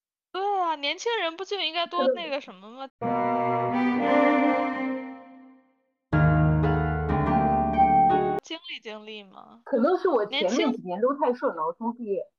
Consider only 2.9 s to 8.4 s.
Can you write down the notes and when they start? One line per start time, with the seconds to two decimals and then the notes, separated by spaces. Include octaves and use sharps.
3.02 B2 A#3
3.72 B3 G4
4.00 A#3 C4 D4
4.45 C4
6.12 G#1 D#2 D#3 F5 F6 G#6
6.63 G#4 A4 B4 F5 F#5
7.09 D2 G#3 C4
7.26 F#3 A3 A#3 D4 G4
7.73 G5 C#7
8.09 D#4 F#4 G#4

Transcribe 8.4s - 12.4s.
经历经历吗？可能是我前面几年都太顺了，我从毕业。